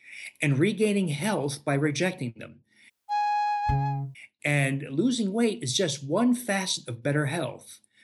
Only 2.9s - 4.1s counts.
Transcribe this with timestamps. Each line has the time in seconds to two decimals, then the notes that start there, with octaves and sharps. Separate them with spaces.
3.09 G#5
3.69 C#3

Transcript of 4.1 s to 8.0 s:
And losing weight is just one facet of better health.